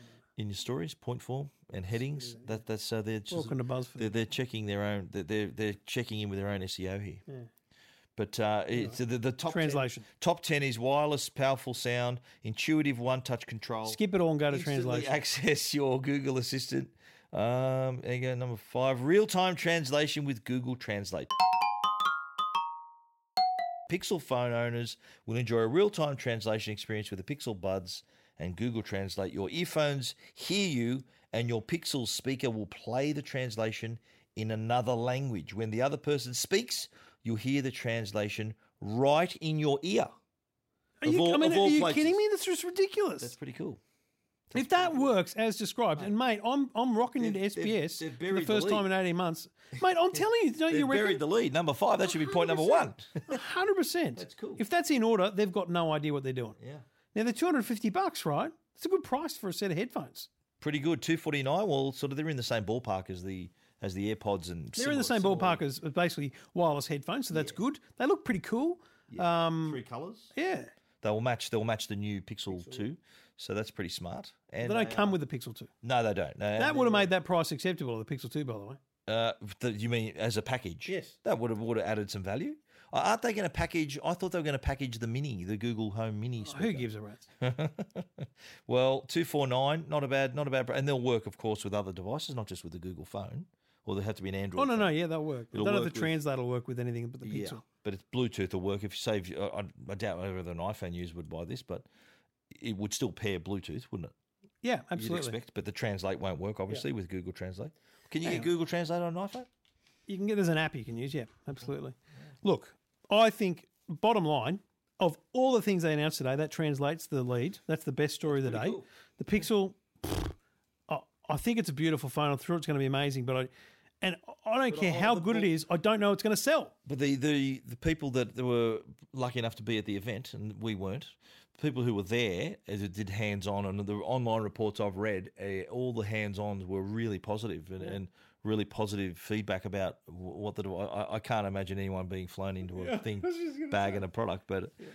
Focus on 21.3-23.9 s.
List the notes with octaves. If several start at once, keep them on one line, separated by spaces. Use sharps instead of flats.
C6
F#5 A#5
A#5
G#5 C6
C6 D#6
D#6
C#6 F6
C6 D#6
A#5 C#6
F#5
F5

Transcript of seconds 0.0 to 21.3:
In your stories, point form and headings. That that's uh, they're just, Welcome to BuzzFeed. They're, they're checking their own. They're, they're they're checking in with their own SEO here. But uh, it's the, the top Translation. 10, top ten is wireless, powerful sound, intuitive one-touch control. Skip it all and go to translation. access your Google Assistant. Um, there you go, number five, real-time translation with Google Translate.